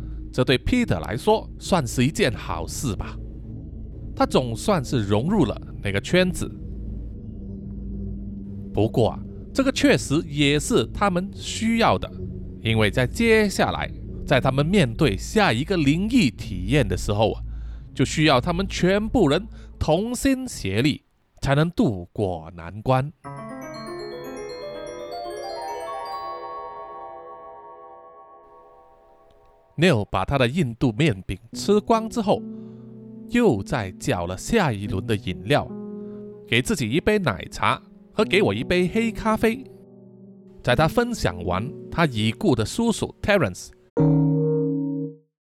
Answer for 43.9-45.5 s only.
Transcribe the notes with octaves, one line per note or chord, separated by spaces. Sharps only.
D#3 C#4 A#4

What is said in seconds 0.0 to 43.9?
这对 Peter 来说算是一件好事吧。他总算是融入了那个圈子。不过啊。这个确实也是他们需要的，因为在接下来，在他们面对下一个灵异体验的时候啊，就需要他们全部人同心协力，才能渡过难关。Neil 把他的印度面饼吃光之后，又再叫了下一轮的饮料，给自己一杯奶茶。和给我一杯黑咖啡。在他分享完他已故的叔叔 Terence